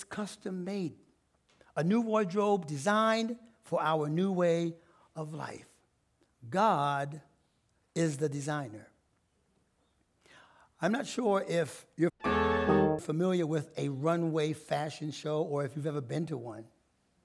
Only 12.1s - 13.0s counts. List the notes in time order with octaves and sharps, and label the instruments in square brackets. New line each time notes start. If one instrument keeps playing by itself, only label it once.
[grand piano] E2 G#3 D6 [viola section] A4 C#5 A5
[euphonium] D#3 [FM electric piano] G3 G4 D#5